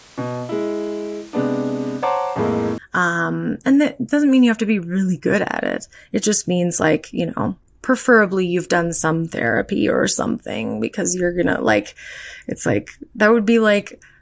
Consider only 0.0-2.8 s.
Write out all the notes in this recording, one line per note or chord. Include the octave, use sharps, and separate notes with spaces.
B2
G#3 E4
C3 G#3 B3 D4
C5 C#5 F#5 A5 A#5 D6
F2 A2 E3 G#3 A#3 E4